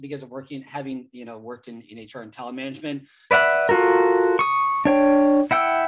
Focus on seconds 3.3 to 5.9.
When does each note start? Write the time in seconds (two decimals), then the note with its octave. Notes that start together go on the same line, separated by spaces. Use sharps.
3.31 B4 D5 E5 F#5 B5
3.69 F4 F#4 A4 A#4
4.39 C#6 D#6
4.85 D4 C#5 G5
5.51 E4 F#5 G5 E6